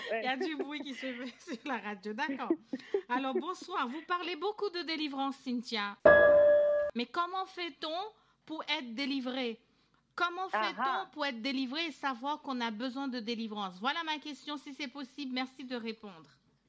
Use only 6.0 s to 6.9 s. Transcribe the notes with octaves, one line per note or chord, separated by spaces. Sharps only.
D5 G#6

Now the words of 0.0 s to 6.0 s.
Il y a du bruit qui se fait sur la radio, d'accord. Alors, bonsoir. Vous parlez beaucoup de délivrance, Cynthia.